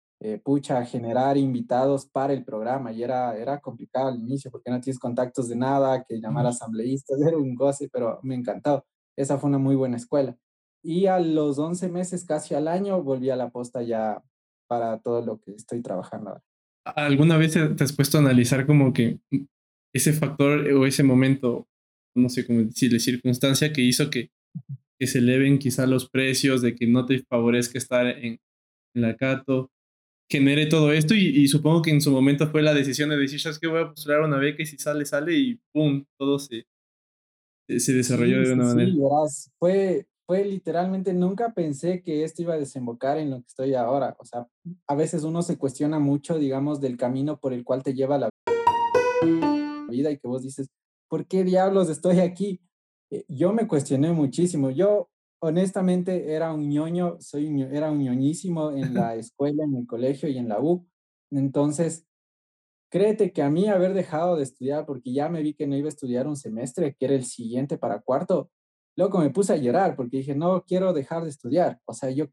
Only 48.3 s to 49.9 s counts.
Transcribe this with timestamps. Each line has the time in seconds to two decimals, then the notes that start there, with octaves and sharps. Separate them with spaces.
48.47 A#4
48.67 A#5
48.94 B4
49.22 E3
49.42 D4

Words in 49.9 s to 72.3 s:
vida y que vos dices, ¿por qué diablos estoy aquí? Eh, yo me cuestioné muchísimo. Yo, honestamente, era un ñoño, soy, era un ñoñísimo en la escuela, en el colegio y en la U. Entonces, créete que a mí haber dejado de estudiar, porque ya me vi que no iba a estudiar un semestre, que era el siguiente para cuarto, Luego me puse a llorar porque dije, no quiero dejar de estudiar, o sea, yo